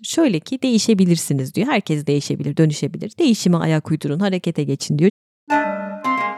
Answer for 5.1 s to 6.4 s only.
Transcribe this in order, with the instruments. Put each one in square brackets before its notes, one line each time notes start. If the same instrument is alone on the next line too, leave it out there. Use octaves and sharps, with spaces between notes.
[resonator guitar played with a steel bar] A3 D#5 A5 [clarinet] D4
[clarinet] G3
[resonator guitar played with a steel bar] C4 F4 [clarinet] C6
[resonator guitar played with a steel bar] G#3 A#3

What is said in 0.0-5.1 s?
Şöyle ki değişebilirsiniz diyor. Herkes değişebilir, dönüşebilir. Değişime ayak uydurun, harekete geçin diyor.